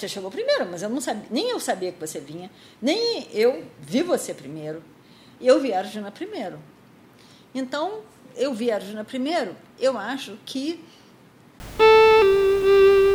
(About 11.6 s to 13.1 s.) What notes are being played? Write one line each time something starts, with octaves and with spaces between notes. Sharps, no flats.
A4
G4
G4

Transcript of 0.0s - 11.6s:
Você chegou primeiro, mas eu não sabia, nem eu sabia que você vinha, nem eu vi você primeiro. Eu vi a Arjuna primeiro. Então, eu vi Arjuna primeiro, eu acho que